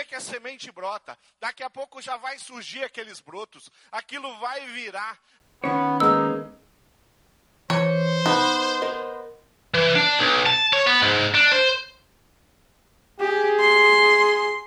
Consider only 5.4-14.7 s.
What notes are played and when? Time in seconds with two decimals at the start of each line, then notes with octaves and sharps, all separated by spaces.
5.64 D#3 B3 C#4 C#5
6.00 G#3 A#3 B3 D#4 E6
7.70 E3 C5 C#5
8.26 B3 D#4 B4
8.82 A#4 D#5
9.74 E3
9.96 D4
10.19 B1
10.46 A5
10.73 C#5
10.87 B3
11.02 G#2
11.35 D4
11.52 C5
13.20 G4 G#4
13.61 C6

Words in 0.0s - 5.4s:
que a semente brota, daqui a pouco já vai surgir aqueles brotos, aquilo vai virar,